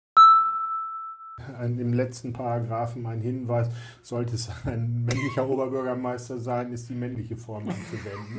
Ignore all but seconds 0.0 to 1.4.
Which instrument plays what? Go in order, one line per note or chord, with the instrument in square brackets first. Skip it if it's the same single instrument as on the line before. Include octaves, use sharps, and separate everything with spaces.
[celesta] E6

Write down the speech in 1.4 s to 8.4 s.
ein, im letzten Paragraphen ein Hinweis, sollte es ein männlicher Oberbürgermeister sein, ist die männliche Form anzuwenden.